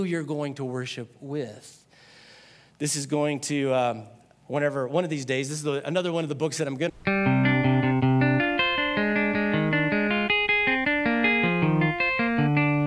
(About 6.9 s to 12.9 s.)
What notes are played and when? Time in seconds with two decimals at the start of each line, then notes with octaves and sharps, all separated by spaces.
7.07 G3
7.26 C3
7.45 D4
7.64 C3
7.83 C3
8.02 C3
8.21 D4
8.40 F4
8.59 C5
8.78 D4
8.97 G#3
9.16 D4
9.35 G#3
9.54 D#3
9.73 D4
9.92 G#3
10.11 F4
10.30 G#4
10.49 G#4
10.67 C4
10.86 D4
11.06 A#3
11.24 G#4
11.43 F3
11.62 D#3
11.81 F4
12.00 C5
12.19 A#3
12.38 D3
12.57 D4